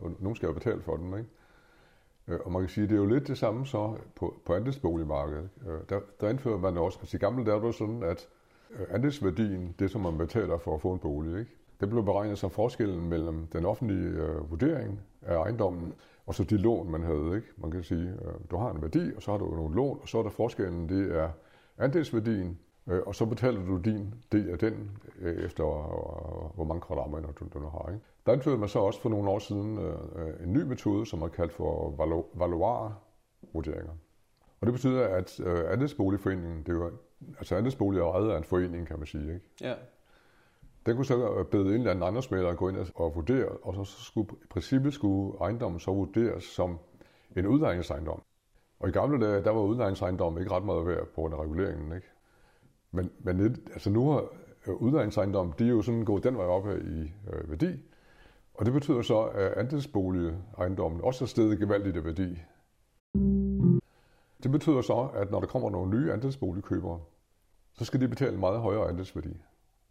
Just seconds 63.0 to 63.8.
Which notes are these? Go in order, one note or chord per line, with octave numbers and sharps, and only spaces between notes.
C2 G3
C3 F3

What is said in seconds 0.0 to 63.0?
og nogen skal jo betale for dem. Ikke? Øh, Og man kan sige, at det er jo lidt det samme så på, på andelsboligmarkedet. Øh, Der, der indfører man også, altså i gamle der var det sådan, at øh, andelsværdien, det som man betaler for at få en bolig, ikke? det blev beregnet som forskellen mellem den offentlige øh, vurdering af ejendommen, og så de lån, man havde. Ikke? Man kan sige, øh, du har en værdi, og så har du nogle lån, og så er der forskellen, det er andelsværdien, øh, og så betaler du din del af den, øh, efter hvor mange kvadratmeter du, du nu har. Ikke? Der indførte man så også for nogle år siden øh, en ny metode, som er kaldt for valu- valuarvurderinger. Og det betyder, at andelsboligforeningen, det er jo, altså andelsbolig er ejet af en forening, kan man sige, ikke? Ja. Den kunne så bede en eller anden ejendomsmælder gå ind og vurdere, og så skulle, i princippet skulle ejendommen så vurderes som en udlejningsejendom. Og i gamle dage, der var udlejningsejendommen ikke ret meget værd på grund af reguleringen, ikke? Men, men altså nu har øh, udlejningsejendommen, de er jo sådan gået den vej op her i øh, værdi, og det betyder så, at andelsboligejendommen også er steget gevaldigt af værdi.